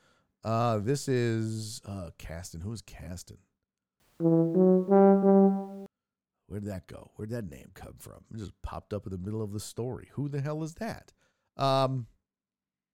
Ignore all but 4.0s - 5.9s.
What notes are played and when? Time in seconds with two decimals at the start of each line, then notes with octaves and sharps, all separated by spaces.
4.20 E3
4.55 F#3
4.89 G3
5.23 G3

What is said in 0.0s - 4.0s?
Uh, this is uh, Kasten. Who's Kasten?